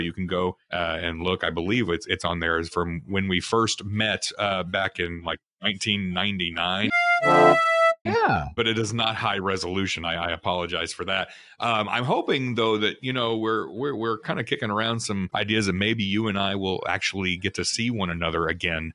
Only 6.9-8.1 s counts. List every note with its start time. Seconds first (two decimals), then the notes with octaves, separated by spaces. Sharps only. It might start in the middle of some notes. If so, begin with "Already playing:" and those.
Already playing: F5
7.22 F2 D3 F3 E5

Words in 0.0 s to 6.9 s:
You can go uh, and look. I believe it's it's on there. From when we first met uh, back in like 1999.